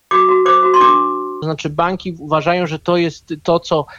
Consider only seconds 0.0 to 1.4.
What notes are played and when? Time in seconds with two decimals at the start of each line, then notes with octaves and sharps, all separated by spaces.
0.11 F#4 D6
0.29 F#4
0.45 C5 D6
0.63 F#4
0.74 C6
0.80 D4 D6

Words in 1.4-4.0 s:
znaczy banki uważają, że to jest to, co